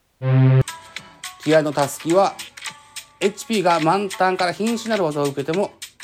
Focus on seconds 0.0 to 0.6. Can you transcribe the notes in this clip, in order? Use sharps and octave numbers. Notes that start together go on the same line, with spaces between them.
C3